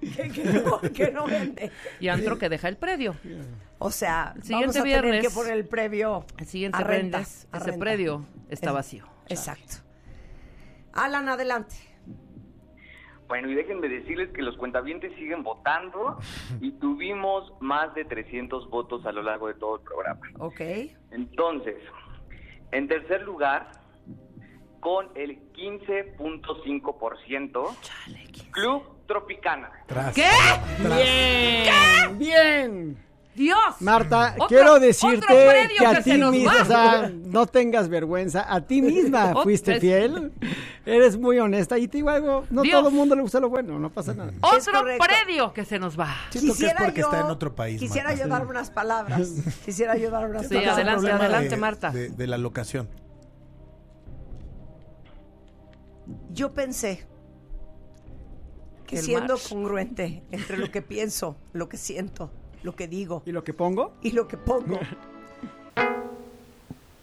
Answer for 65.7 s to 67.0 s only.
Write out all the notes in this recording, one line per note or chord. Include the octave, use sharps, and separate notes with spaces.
A#3 B3 G#4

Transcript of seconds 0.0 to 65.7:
Que, que no, que no vende. Y antro que deja el predio. O sea, El vamos siguiente tener viernes- que poner el previo El siguiente a ese renta. predio está Es- vacío. Exacto. Alan, adelante. Bueno, y déjenme decirles que los cuentavientes siguen votando y tuvimos más de 300 votos a lo largo de todo el programa. Ok. Entonces, en tercer lugar, con el 15.5%, Club Tropicana. Tras, ¿Qué? tras. Bien. Bien. Dios. Marta, Otro- quiero otro decirte predio que a que ti nos misma, o sea, no tengas vergüenza, a ti misma Ot- fuiste es- fiel, eres muy honesta y te digo algo, no Dios. todo el mundo le gusta lo bueno, no pasa nada. Otro predio que se nos va. Siento que es porque está en otro país. Quisiera Marta. yo dar unas palabras. Quisiera yo dar unas Sí, palabras. adelante, adelante, de- Marta. De, de la locación. Yo pensé que El siendo congruente entre lo que pienso, lo que siento, lo que digo ¿Y lo que pongo? y lo que pongo,